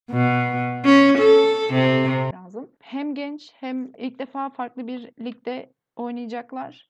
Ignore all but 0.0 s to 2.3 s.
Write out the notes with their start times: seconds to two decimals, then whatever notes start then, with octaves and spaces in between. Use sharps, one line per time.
0.11 B2
0.85 C#4
1.18 A4
1.74 C3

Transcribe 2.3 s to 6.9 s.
lazım. Hem genç hem ilk defa farklı bir ligde oynayacaklar.